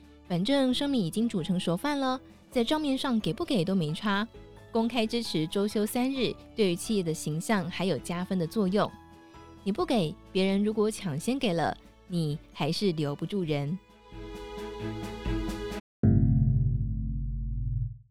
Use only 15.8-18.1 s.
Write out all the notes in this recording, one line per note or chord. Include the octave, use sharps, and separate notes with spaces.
G1 A2 C3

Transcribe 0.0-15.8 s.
反正生米已经煮成熟饭了，在账面上给不给都没差。公开支持周休三日，对于企业的形象还有加分的作用。你不给，别人如果抢先给了，你还是留不住人。